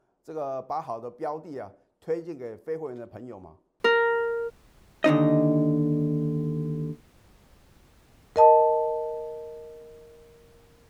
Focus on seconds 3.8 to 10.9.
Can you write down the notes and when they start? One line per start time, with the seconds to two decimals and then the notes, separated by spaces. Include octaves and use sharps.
3.84 A#4
5.04 D#2 D3 D#4 D#5
8.36 A#4 D#5 A5